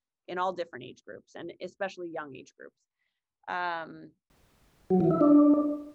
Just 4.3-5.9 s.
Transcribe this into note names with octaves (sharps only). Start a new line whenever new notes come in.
F#3
E3
E4
D4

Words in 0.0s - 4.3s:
in all different age groups and especially young age groups. Um,